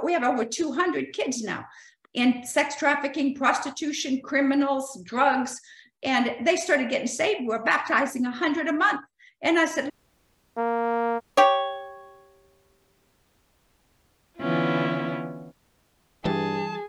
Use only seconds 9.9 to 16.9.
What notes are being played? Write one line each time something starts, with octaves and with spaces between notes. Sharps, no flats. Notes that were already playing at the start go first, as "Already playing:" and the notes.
A#3
G4 C#5
D3 E3 B3 C#4 E4 F4
G2 E3 G3 G#4 A5